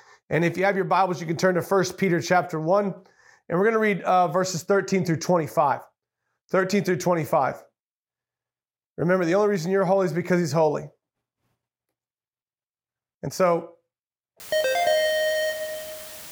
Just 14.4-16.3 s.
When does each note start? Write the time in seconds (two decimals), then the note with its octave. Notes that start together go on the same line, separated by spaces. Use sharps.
14.52 D#5
14.64 C5
14.75 F5
14.87 D#5